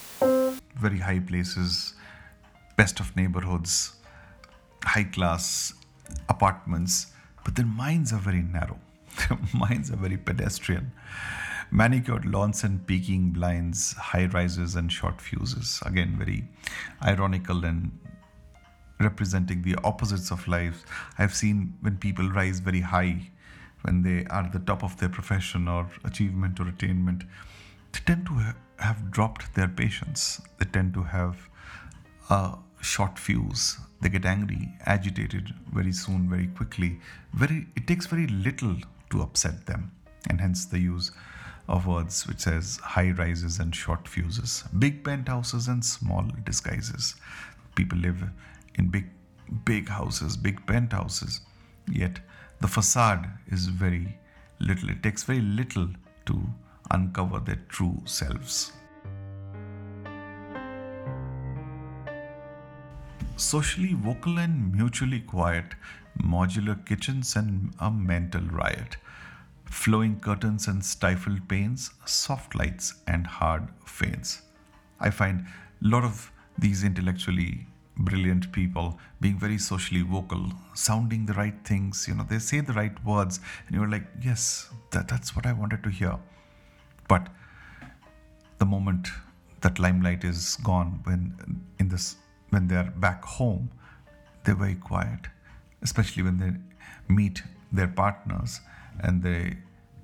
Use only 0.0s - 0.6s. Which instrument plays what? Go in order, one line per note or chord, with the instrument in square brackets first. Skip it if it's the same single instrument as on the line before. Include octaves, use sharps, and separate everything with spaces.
[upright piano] C4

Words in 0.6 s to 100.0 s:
very high places, best of neighborhoods, high class apartments, but their minds are very narrow. Their minds are very pedestrian manicured lawns and peeking blinds, high rises and short fuses. Again, very ironical and representing the opposites of life. I've seen when people rise very high, when they are at the top of their profession or achievement or attainment, they tend to ha- have dropped their patience. They tend to have a short fuse. They get angry, agitated very soon, very quickly. Very, it takes very little to upset them, and hence the use of words which says high rises and short fuses, big penthouses and small disguises. People live in big, big houses, big penthouses, yet the facade is very little. It takes very little to uncover their true selves. Socially vocal and mutually quiet, modular kitchens and a mental riot, flowing curtains and stifled panes, soft lights and hard faints. I find a lot of these intellectually brilliant people being very socially vocal, sounding the right things. You know, they say the right words, and you're like, yes, that, that's what I wanted to hear. But the moment that limelight is gone, when in this, when they're back home, they're very quiet, especially when they meet their partners and they